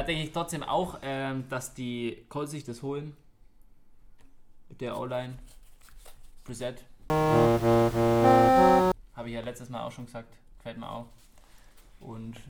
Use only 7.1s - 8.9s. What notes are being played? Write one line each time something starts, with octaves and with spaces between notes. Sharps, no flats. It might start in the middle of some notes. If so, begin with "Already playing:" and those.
Already playing: D#3
A#2
A#2
A#2
C4
F#3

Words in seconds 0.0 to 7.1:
denke ich trotzdem auch, ähm, dass die Colts sich das holen. Mit der O-Line. Preset.